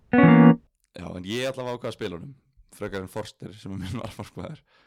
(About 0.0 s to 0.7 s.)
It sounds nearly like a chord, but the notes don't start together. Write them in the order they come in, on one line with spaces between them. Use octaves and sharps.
B3 C#4 E3 A#3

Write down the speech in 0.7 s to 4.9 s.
já, en ég allavega ákvað að spila honum. Frekar en Forster sem er minn varfarskvæðar